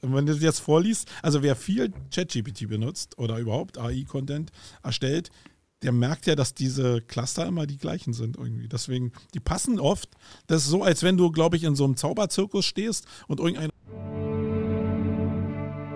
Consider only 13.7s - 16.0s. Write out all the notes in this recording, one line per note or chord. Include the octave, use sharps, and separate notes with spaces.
G1 F#2 D3 A3
D3 A3 D4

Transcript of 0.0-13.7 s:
Und wenn du das jetzt vorliest, also wer viel ChatGPT benutzt oder überhaupt AI-Content erstellt, der merkt ja, dass diese Cluster immer die gleichen sind irgendwie. Deswegen, die passen oft. Das ist so, als wenn du, glaube ich, in so einem Zauberzirkus stehst und irgendeinen